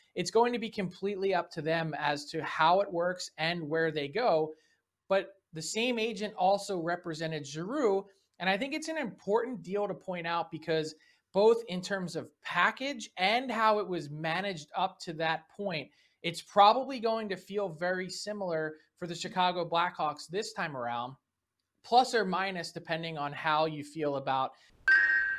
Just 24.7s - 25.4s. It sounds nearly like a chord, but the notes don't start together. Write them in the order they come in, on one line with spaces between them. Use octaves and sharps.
G6 A#6 G#6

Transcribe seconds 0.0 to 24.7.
It's going to be completely up to them as to how it works and where they go. But the same agent also represented Giroux. And I think it's an important deal to point out because both in terms of package and how it was managed up to that point, it's probably going to feel very similar for the Chicago Blackhawks this time around, plus or minus, depending on how you feel about